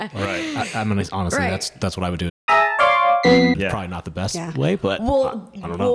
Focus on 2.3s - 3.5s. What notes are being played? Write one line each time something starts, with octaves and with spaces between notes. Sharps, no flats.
G#4 E5 A#5 D#6
A5
C#5 D5 F5 C6 D6
F2 B3 B6 C7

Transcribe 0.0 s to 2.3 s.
Like, Right. I, I mean, honestly, Right. that's that's what I would do.